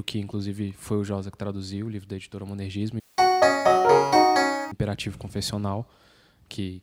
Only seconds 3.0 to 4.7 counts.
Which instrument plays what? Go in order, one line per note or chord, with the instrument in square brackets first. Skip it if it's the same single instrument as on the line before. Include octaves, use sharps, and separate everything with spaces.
[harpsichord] F#4 [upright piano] F#5
[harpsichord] C#4 [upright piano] D#5
[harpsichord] F#3 [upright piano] D#5
[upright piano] A#4
[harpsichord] C#3 [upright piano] G#4
[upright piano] D#4 [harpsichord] F#4
[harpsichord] C#4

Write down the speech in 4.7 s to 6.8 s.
Imperativo Confessional, que,